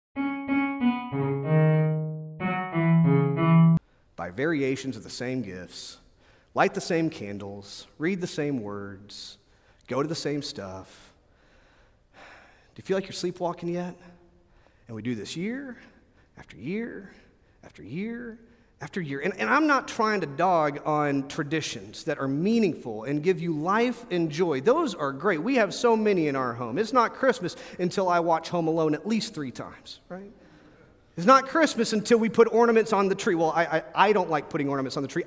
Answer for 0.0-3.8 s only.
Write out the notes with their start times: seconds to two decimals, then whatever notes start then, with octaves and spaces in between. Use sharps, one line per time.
0.16 C#4
0.48 C#4
0.81 B3
1.12 C#3
1.44 D#3
2.40 F#3
2.72 E3
3.04 C#3
3.36 E3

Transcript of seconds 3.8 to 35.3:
buy variations of the same gifts, light the same candles, read the same words, go to the same stuff you feel like you're sleepwalking yet? And we do this year after year after year after year. And, and, I'm not trying to dog on traditions that are meaningful and give you life and joy. Those are great. We have so many in our home. It's not Christmas until I watch Home Alone at least three times, right? It's not Christmas until we put ornaments on the tree. Well, I, I, I don't like putting ornaments on the tree.